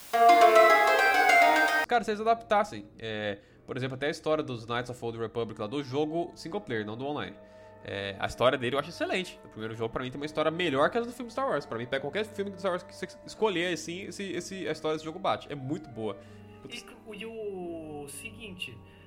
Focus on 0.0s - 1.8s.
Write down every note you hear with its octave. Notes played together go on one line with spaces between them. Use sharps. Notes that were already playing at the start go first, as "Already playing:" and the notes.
A#3
F4
A3
E5
G#4
C5
G5
F#5
F5
D#4
G5
D#5